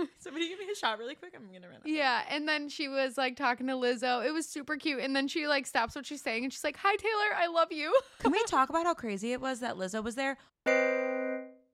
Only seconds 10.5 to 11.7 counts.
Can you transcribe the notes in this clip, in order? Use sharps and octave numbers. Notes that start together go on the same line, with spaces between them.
C4 B4 C5 D#5 C7 D7